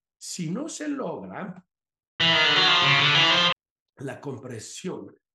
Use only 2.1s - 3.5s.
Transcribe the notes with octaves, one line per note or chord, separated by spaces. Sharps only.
E3
D#3
D3
F#3
F3
C#3
D3
E3
F3